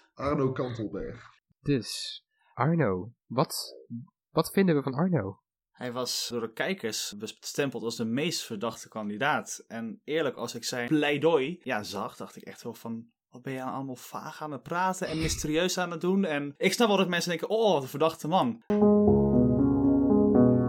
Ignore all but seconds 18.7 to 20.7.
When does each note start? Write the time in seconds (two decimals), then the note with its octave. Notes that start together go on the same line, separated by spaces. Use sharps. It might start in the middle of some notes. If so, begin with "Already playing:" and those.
Already playing: G#3
18.81 G#3
19.07 C#2
19.33 B2
19.58 C#4
19.83 C#4
20.10 G#3
20.35 B2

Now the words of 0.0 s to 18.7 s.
Arno Kantelberg. Dus, Arno, wat, wat vinden we van Arno? Hij was door de kijkers bestempeld als de meest verdachte kandidaat. En eerlijk, als ik zijn pleidooi ja, zag, dacht ik echt wel van... Wat ben je nou allemaal vaag aan het praten en mysterieus aan het doen? En ik snap wel dat mensen denken, oh, een verdachte man.